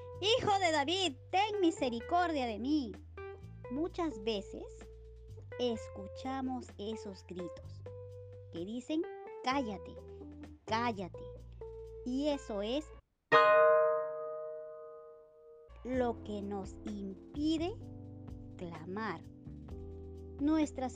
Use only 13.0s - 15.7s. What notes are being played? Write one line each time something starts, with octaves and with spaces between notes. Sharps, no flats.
A#4 D#5 G#5 C6 D#6 F#6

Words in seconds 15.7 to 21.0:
lo que nos impide clamar. Nuestras